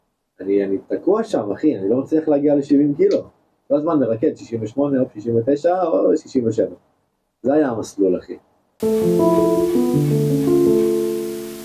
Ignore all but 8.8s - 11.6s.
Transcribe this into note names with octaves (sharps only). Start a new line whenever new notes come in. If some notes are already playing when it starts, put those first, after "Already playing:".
A3
F3
E4
A4
F4
B3
D3
A3
C#4
F4
A3